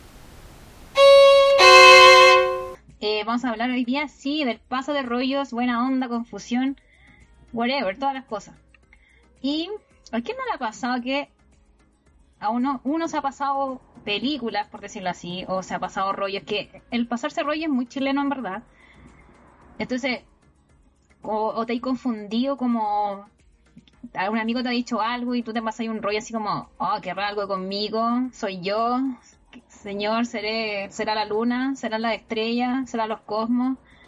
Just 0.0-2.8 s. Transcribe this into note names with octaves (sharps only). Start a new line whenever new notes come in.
C#5
F#4 C5